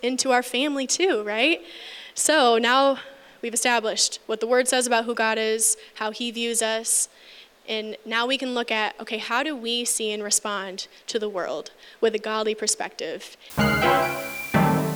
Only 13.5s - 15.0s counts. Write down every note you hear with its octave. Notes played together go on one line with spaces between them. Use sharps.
D#2 C#3 G#3 F6 F#6 C7
C#4 F4 B4 E5 G5
D7
D#3 F#3 G3 A3 C4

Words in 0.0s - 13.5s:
into our family too, right? So now we've established what the word says about who God is, how he views us. And now we can look at okay, how do we see and respond to the world with a godly perspective?